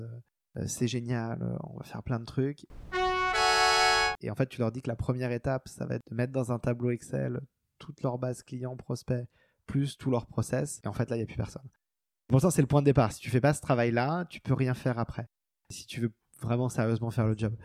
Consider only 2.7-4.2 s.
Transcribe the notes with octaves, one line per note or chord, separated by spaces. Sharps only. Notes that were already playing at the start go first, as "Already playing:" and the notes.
F#4
F#4 A4 C#5 E5 F#5 G#5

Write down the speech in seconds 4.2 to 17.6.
Et en fait, tu leur dis que la première étape, ça va être de mettre dans un tableau Excel toute leur base client, prospect, plus tout leur process. Et en fait, là, il n'y a plus personne. Pour ça, c'est le point de départ. Si tu fais pas ce travail-là, tu peux rien faire après. Si tu veux vraiment sérieusement faire le job.